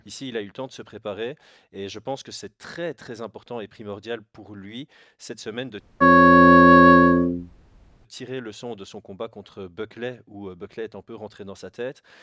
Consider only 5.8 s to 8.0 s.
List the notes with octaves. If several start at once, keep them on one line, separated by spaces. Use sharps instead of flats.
F2 C#5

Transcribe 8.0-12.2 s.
tirer le son de son combat contre Buckley, où euh, Buckley est un peu rentré dans sa tête,